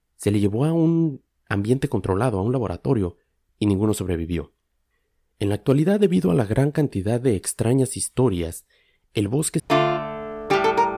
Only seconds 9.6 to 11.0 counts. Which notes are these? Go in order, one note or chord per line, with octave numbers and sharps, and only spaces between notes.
D3 A3 F4
A2 G3 G4
A4
A#4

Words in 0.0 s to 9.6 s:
se le llevó a un ambiente controlado, a un laboratorio, y ninguno sobrevivió. En la actualidad, debido a la gran cantidad de extrañas historias, el bosque